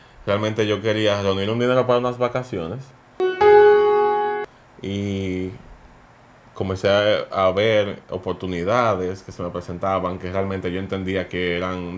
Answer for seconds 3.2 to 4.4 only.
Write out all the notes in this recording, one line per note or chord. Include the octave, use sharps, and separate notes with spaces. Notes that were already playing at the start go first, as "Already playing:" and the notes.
Already playing: F#4
G#4